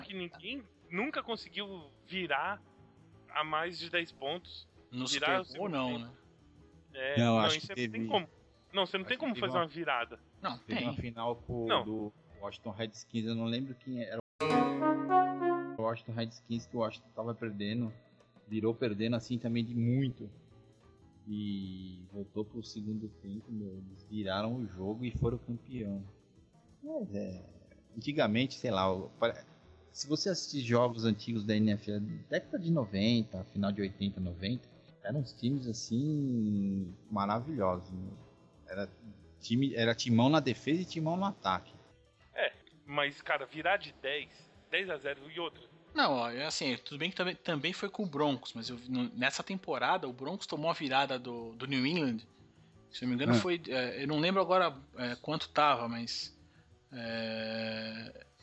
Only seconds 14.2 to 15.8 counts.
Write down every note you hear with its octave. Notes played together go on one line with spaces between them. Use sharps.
D#3
C#3 B3
D#4
F#4
F4